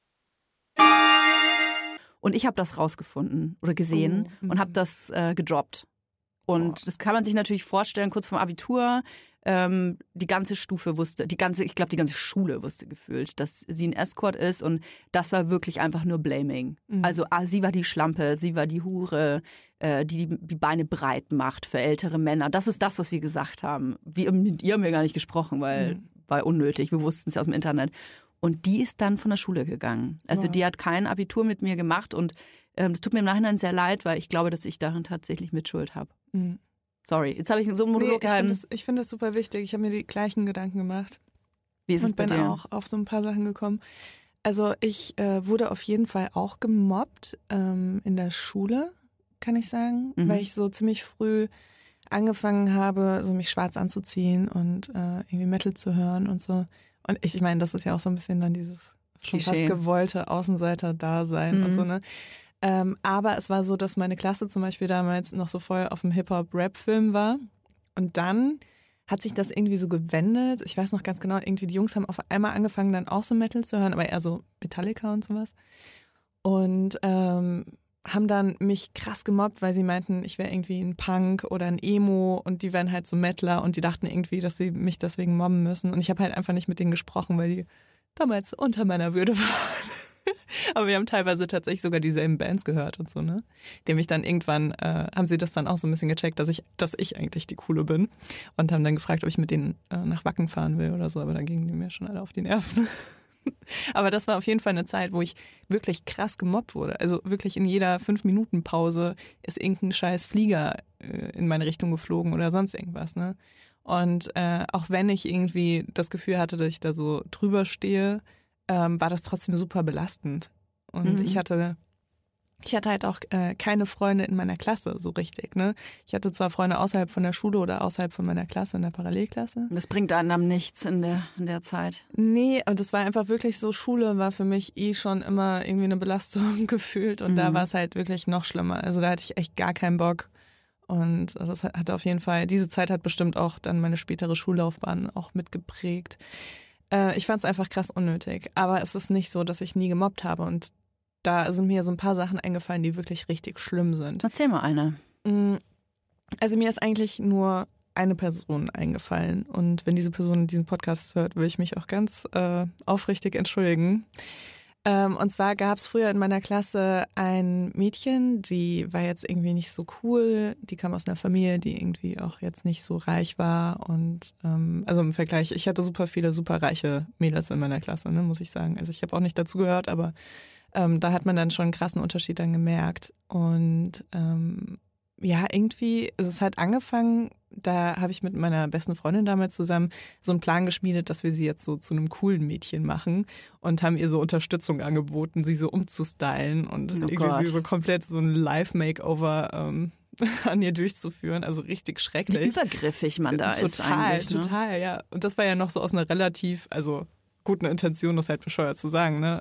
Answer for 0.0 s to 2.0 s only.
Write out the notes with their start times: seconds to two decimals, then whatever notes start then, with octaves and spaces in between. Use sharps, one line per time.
0.79 D#4 G#4 F5 D6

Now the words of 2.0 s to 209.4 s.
Und ich habe das rausgefunden oder gesehen oh, und habe mhm. das äh, gedroppt. Und oh. das kann man sich natürlich vorstellen, kurz vorm Abitur, ähm, die ganze Stufe wusste, die ganze, ich glaube, die ganze Schule wusste gefühlt, dass sie ein Escort ist und das war wirklich einfach nur Blaming. Mhm. Also ah, sie war die Schlampe, sie war die Hure, äh, die die Beine breit macht für ältere Männer. Das ist das, was wir gesagt haben. Wir, mit ihr haben wir gar nicht gesprochen, weil mhm. war unnötig. Wir wussten es aus dem Internet. Und die ist dann von der Schule gegangen. Also wow. die hat kein Abitur mit mir gemacht und ähm, es tut mir im Nachhinein sehr leid, weil ich glaube, dass ich darin tatsächlich Mitschuld habe. Mhm. Sorry, jetzt habe ich so einen Monolog nee, Ich finde das, find das super wichtig. Ich habe mir die gleichen Gedanken gemacht. Wie ist es und bei bin dir? auch auf so ein paar Sachen gekommen. Also ich äh, wurde auf jeden Fall auch gemobbt ähm, in der Schule, kann ich sagen, mhm. weil ich so ziemlich früh angefangen habe, so mich schwarz anzuziehen und äh, irgendwie Metal zu hören und so. Und ich, ich meine, das ist ja auch so ein bisschen dann dieses schon fast gewollte Außenseiter-Dasein mhm. und so, ne? Ähm, aber es war so, dass meine Klasse zum Beispiel damals noch so voll auf dem Hip-Hop-Rap-Film war. Und dann hat sich das irgendwie so gewendet. Ich weiß noch ganz genau, irgendwie die Jungs haben auf einmal angefangen, dann auch so Metal zu hören, aber eher so Metallica und sowas. Und ähm, haben dann mich krass gemobbt, weil sie meinten, ich wäre irgendwie ein Punk oder ein Emo und die wären halt so Metaler und die dachten irgendwie, dass sie mich deswegen mobben müssen. Und ich habe halt einfach nicht mit denen gesprochen, weil die damals unter meiner Würde waren. Aber wir haben teilweise tatsächlich sogar dieselben Bands gehört und so, ne? Dem ich dann irgendwann, äh, haben sie das dann auch so ein bisschen gecheckt, dass ich, dass ich eigentlich die Coole bin. Und haben dann gefragt, ob ich mit denen äh, nach Wacken fahren will oder so, aber da gingen die mir schon alle auf die Nerven. Aber das war auf jeden Fall eine Zeit, wo ich wirklich krass gemobbt wurde. Also wirklich in jeder fünf Minuten Pause ist irgendein scheiß Flieger äh, in meine Richtung geflogen oder sonst irgendwas. Ne? Und äh, auch wenn ich irgendwie das Gefühl hatte, dass ich da so drüber stehe, ähm, war das trotzdem super belastend. Und mhm. ich hatte ich hatte halt auch äh, keine Freunde in meiner Klasse so richtig. Ne? Ich hatte zwar Freunde außerhalb von der Schule oder außerhalb von meiner Klasse in der Parallelklasse. Das bringt einem nichts in der, in der Zeit. Nee, und das war einfach wirklich so, Schule war für mich eh schon immer irgendwie eine Belastung gefühlt und mhm. da war es halt wirklich noch schlimmer. Also da hatte ich echt gar keinen Bock. Und das hat auf jeden Fall, diese Zeit hat bestimmt auch dann meine spätere Schullaufbahn auch mitgeprägt. Äh, ich fand es einfach krass unnötig. Aber es ist nicht so, dass ich nie gemobbt habe. Und da sind mir so ein paar Sachen eingefallen, die wirklich richtig schlimm sind. Erzähl mal eine. Mm, also mir ist eigentlich nur eine Person eingefallen. Und wenn diese Person diesen Podcast hört, will ich mich auch ganz äh, aufrichtig entschuldigen. Ähm, und zwar gab es früher in meiner Klasse ein Mädchen, die war jetzt irgendwie nicht so cool. Die kam aus einer Familie, die irgendwie auch jetzt nicht so reich war. Und ähm, also im Vergleich, ich hatte super viele super reiche Mädels in meiner Klasse, ne, muss ich sagen. Also ich habe auch nicht dazu gehört, aber ähm, da hat man dann schon einen krassen Unterschied dann gemerkt. Und ähm, ja, irgendwie ist es halt angefangen, da habe ich mit meiner besten Freundin damals zusammen so einen Plan geschmiedet, dass wir sie jetzt so zu einem coolen Mädchen machen und haben ihr so Unterstützung angeboten, sie so umzustylen und oh irgendwie Gott. sie so komplett so ein Live-Makeover ähm, an ihr durchzuführen. Also richtig schrecklich. Wie übergriffig man da total, ist. Total, ne? total, ja. Und das war ja noch so aus einer relativ, also guten Intention, das halt bescheuert zu sagen, ne?